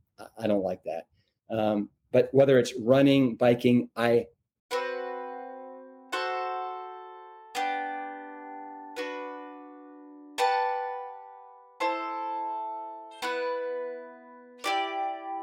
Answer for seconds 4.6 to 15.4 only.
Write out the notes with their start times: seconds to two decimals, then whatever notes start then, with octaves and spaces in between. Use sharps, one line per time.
4.71 C4 F#4 B4 F#5
6.12 F#4 A4 C5 F#5
7.55 B3 D4 G4
8.96 D4 F#4 B4
10.38 G4 B4 F#5 A5
11.80 E4 A4 C5
13.22 B3 E4 B4 F#5
14.64 E4 G4 D5